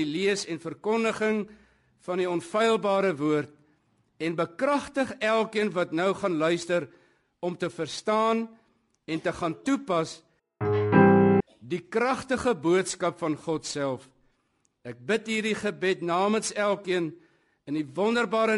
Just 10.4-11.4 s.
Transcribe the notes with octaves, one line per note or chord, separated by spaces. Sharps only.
G#2
E3 G3 C4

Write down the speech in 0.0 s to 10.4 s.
die lees en verkondiging van die onfeilbare woord en bekragtig elkeen wat nou gaan luister om te verstaan en te gaan toepas